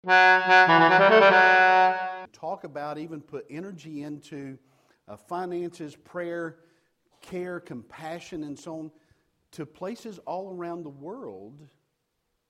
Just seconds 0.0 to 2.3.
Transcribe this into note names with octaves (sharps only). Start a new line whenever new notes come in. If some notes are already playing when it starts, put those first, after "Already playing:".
F#3
F#3
E3
E3
F#3
G3
A3
G3
F#3